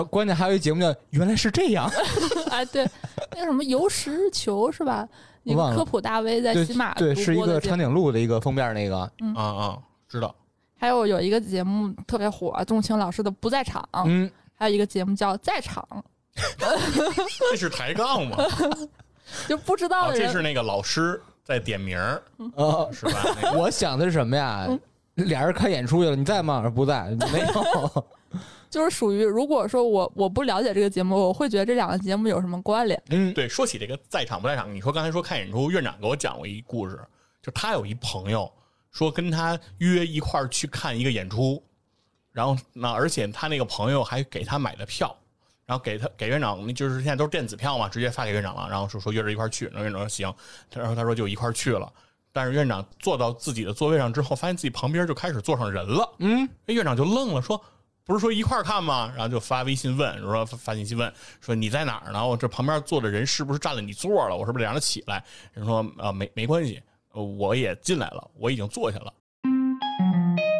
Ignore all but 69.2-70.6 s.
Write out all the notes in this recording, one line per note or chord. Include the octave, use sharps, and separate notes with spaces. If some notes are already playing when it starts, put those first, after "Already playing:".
C4
G#5
F#3
F3
D#5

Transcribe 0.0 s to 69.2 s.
关键还有一节目叫《原来是这样》，哎，对，那个什么游石球是吧？一我忘了个科普大 V 在对喜马对，独是一个长。颈鹿的一个封面那个，嗯嗯，知道。还有有一个节目特别火，钟情老师的《不在场》，嗯，还有一个节目叫《在场》，这是抬杠吗？就不知道啊，的人、这是那个老师在点名儿，呃，是吧？那个我想的是什么呀？俩人看演出去了，你在吗？不在，没有。就是属于，如果说我我不了解这个节目，我会觉得这两个节目有什么关联？嗯，对，说起这个在场不在场，你说刚才说看演出，院长给我讲过一故事，就他有一朋友说跟他约一块儿去看一个演出，然后那而且他那个朋友还给他买的票，然后给他给院长，就是现在都是电子票嘛，直接发给院长了，然后说说约着一块去，然后院长说行，然后他说就一块去了。但是院长坐到自己的座位上之后，发现自己旁边就开始坐上人了。嗯，院长就愣了，说：“不是说一块看吗？”然后就发微信问，说发发信息问说你在哪儿呢？我这旁边坐的人是不是占了你座了？我是不是得让他起来？人说呃没没关系，呃我也进来了，我已经坐下了。